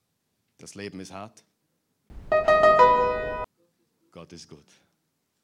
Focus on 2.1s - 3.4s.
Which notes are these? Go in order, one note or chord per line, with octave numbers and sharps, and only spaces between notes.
D#5
D#5
D#5
B4